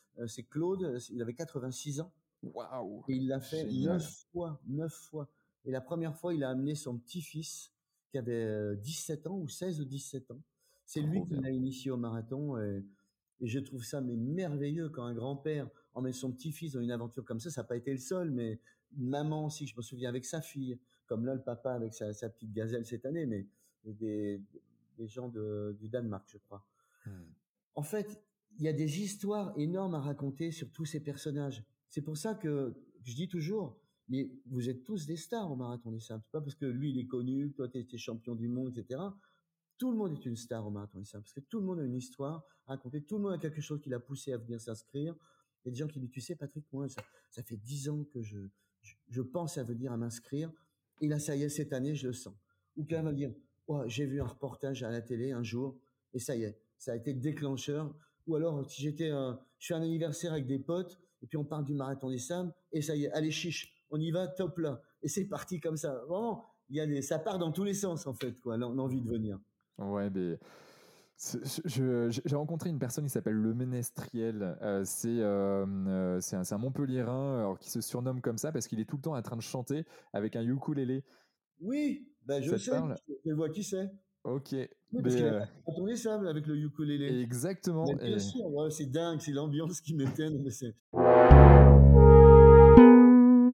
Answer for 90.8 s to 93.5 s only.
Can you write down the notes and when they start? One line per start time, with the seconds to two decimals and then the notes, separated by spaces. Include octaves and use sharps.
90.95 F2 B2
91.31 C#2
91.94 G#4 A#4
92.77 B3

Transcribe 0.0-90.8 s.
euh, c'est Claude, il avait 86 ans. Waouh il l'a fait neuf fois, neuf fois. Et la première fois, il a amené son petit-fils, qui avait 17 euh, ans, ou 16 ou 17 ans. C'est lui qui l'a initié au marathon. Et, et je trouve ça mais merveilleux quand un grand-père emmène son petit-fils dans une aventure comme ça. Ça n'a pas été le seul, mais une maman aussi, je me souviens avec sa fille, comme là le papa avec sa, sa petite gazelle cette année, mais des, des gens de, du Danemark, je crois. Hmm. En fait, il y a des histoires énormes à raconter sur tous ces personnages. C'est pour ça que je dis toujours, mais vous êtes tous des stars au marathon des sables. pas parce que lui il est connu, toi tu es champion du monde, etc. Tout le monde est une star au marathon des parce que tout le monde a une histoire à raconter, tout le monde a quelque chose qui l'a poussé à venir s'inscrire. Il y a des gens qui disent, tu sais, Patrick, moi, ça, fait dix ans que je, je, pense à venir à m'inscrire. Et là, ça y est, cette année, je le sens. Ou quelqu'un va dire, oh, j'ai vu un reportage à la télé un jour, et ça y est, ça a été déclencheur. Ou alors, si j'étais, je fais un anniversaire avec des potes, et puis on parle du marathon des Sam, et ça y est, allez chiche, on y va, top là. Et c'est parti comme ça. Vraiment, il y a des, ça part dans tous les sens, en fait, quoi, l'envie de venir. Ouais, mais. J'ai rencontré une personne qui s'appelle Le Ménestriel. Euh, c'est euh, euh, un, un Montpellierin alors, qui se surnomme comme ça parce qu'il est tout le temps en train de chanter avec un ukulélé. Oui, bah, je sais, je, vois qui c'est. Ok. Oui, parce qu'il a tourné ça avec le ukulélé. Exactement. bien sûr, c'est dingue, c'est l'ambiance qui m'éteint.